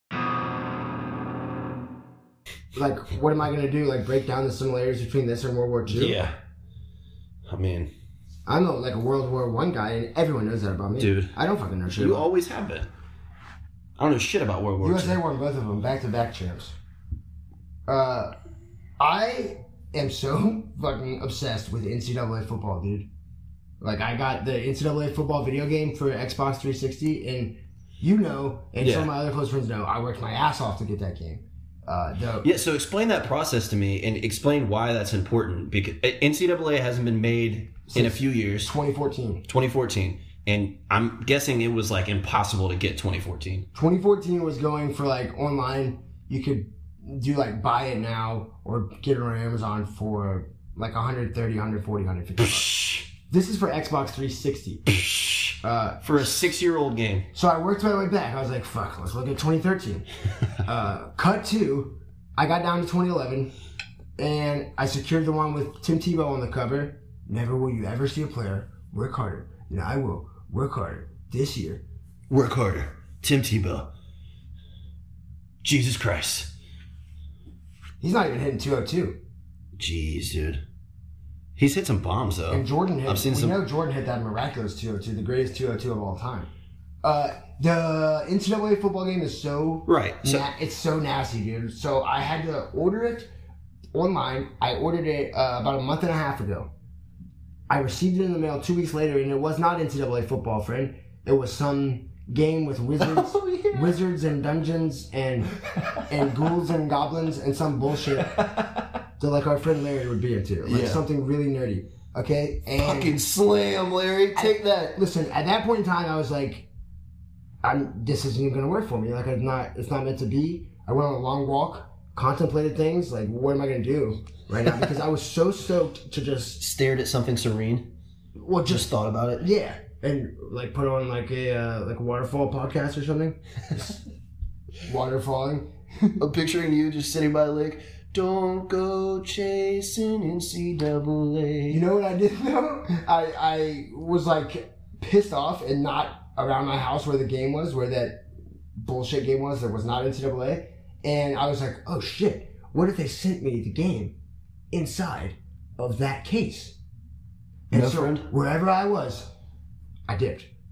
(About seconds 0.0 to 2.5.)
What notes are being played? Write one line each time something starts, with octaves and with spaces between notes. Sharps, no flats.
F2 B2